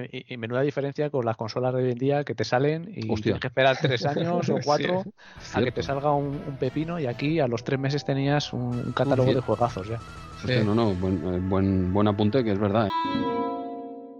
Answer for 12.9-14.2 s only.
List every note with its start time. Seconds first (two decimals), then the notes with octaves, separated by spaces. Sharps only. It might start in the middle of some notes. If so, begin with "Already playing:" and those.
Already playing: E4
13.05 C#4
13.15 A#3 C4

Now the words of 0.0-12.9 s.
Y, menuda diferencia con las consolas de hoy en día que te salen y tienes que esperar tres años o cuatro a que te salga un, pepino y aquí a los tres meses tenías un, catálogo de juegazos ya. no, no, buen, buen, buen, apunte que es verdad.